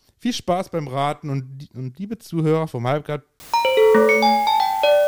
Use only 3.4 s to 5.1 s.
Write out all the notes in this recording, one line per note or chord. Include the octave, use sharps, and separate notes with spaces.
A#5
C5
A4
A3
C#7
G#5
A5
G5
D5